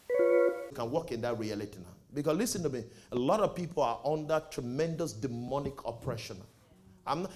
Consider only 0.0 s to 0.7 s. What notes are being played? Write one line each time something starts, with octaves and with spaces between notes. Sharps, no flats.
F4 B4 C#5